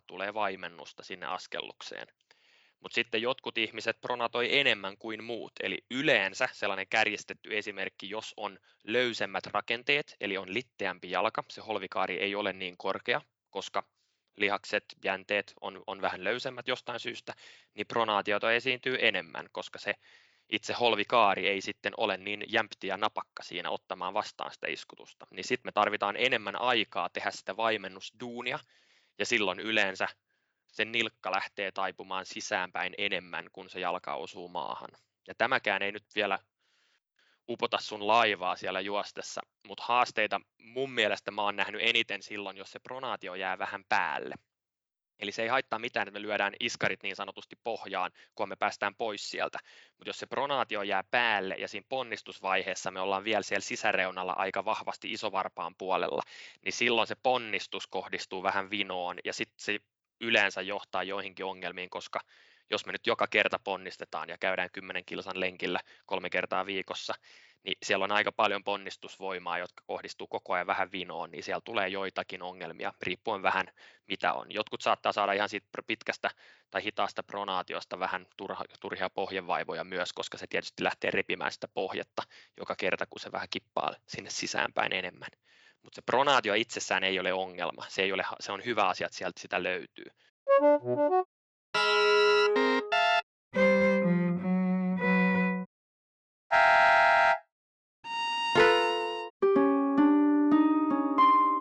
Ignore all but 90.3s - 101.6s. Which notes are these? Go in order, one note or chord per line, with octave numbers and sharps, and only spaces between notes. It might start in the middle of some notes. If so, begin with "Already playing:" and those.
C#5
D4
B2
D4
F#4
G#3 B5 E6 F6
C4 A#4
E5 F5 A5
G3 C5
F3
F#3
F#3 B4
E5 F5 G5 G#5 A#5
A#5
F4 A4 B4
G4
C#4
D4
D#4
C#4
C6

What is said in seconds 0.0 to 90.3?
tulee vaimennusta sinne askellukseen. Mutta sitten jotkut ihmiset pronatoi enemmän kuin muut, eli yleensä sellainen kärjistetty esimerkki, jos on löysemmät rakenteet, eli on litteämpi jalka, se holvikaari ei ole niin korkea, koska lihakset, jänteet on, on vähän löysemmät jostain syystä, niin pronaatiota esiintyy enemmän, koska se itse holvikaari ei sitten ole niin jämpti ja napakka siinä ottamaan vastaan sitä iskutusta. Niin sitten me tarvitaan enemmän aikaa tehdä sitä vaimennusduunia, ja silloin yleensä se nilkka lähtee taipumaan sisäänpäin enemmän, kun se jalka osuu maahan. Ja tämäkään ei nyt vielä upota sun laivaa siellä juostessa, mutta haasteita mun mielestä mä oon nähnyt eniten silloin, jos se pronaatio jää vähän päälle. Eli se ei haittaa mitään, että me lyödään iskarit niin sanotusti pohjaan, kun me päästään pois sieltä. Mutta jos se pronaatio jää päälle ja siinä ponnistusvaiheessa me ollaan vielä siellä sisäreunalla aika vahvasti isovarpaan puolella, niin silloin se ponnistus kohdistuu vähän vinoon ja sitten se yleensä johtaa joihinkin ongelmiin, koska jos me nyt joka kerta ponnistetaan ja käydään 10 kilsan lenkillä kolme kertaa viikossa, niin siellä on aika paljon ponnistusvoimaa, jotka kohdistuu koko ajan vähän vinoon, niin siellä tulee joitakin ongelmia, riippuen vähän mitä on. Jotkut saattaa saada ihan siitä pitkästä tai hitaasta pronaatiosta vähän turha, turhia pohjevaivoja myös, koska se tietysti lähtee repimään sitä pohjetta joka kerta, kun se vähän kippaa sinne sisäänpäin enemmän. Mutta se pronaatio itsessään ei ole ongelma, se, ei ole, se on hyvä asia, että sieltä sitä löytyy.